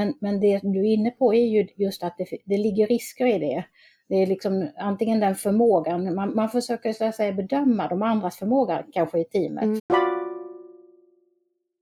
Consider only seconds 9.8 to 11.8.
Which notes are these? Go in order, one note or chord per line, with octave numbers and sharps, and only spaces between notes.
F4 F#4 D5 B5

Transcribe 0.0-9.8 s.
Men, men det du är inne på är ju just att det, det ligger risker i det. Det är liksom antingen den förmågan, man, man försöker så att säga bedöma de andras förmåga kanske i teamet mm.